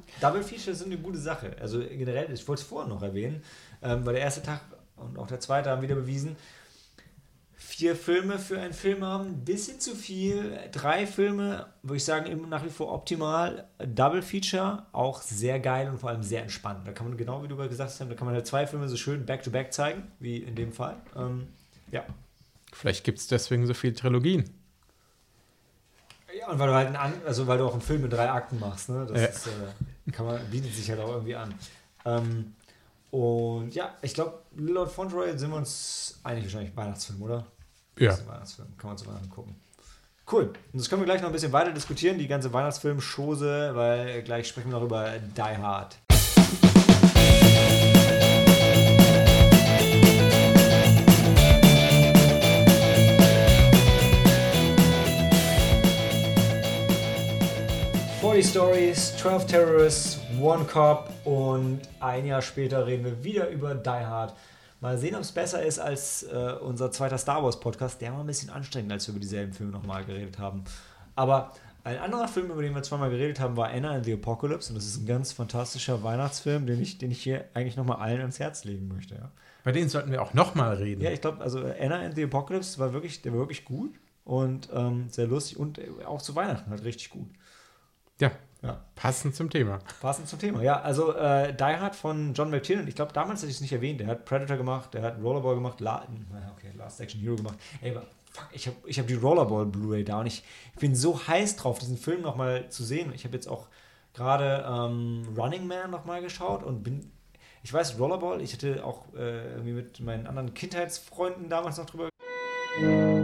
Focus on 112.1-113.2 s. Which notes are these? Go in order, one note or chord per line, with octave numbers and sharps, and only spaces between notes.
B4 B6
G#2 D#3